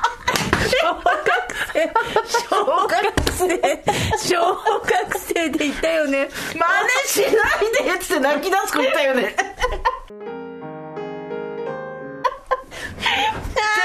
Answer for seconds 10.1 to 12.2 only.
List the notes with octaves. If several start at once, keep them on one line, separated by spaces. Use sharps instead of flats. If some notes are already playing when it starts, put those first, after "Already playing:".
Already playing: G#3
G#4
F2 A#4
D#3
F2 G#4
G#3 A#4
A#4
D#2 C5
C#3